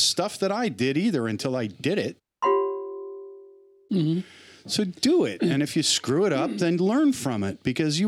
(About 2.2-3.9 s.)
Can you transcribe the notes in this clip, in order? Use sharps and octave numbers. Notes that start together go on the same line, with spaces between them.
F4 G4 C#5 F#5 B5 C6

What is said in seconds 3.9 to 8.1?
Mm-hmm. So do it, and if you screw it up, then learn from it because you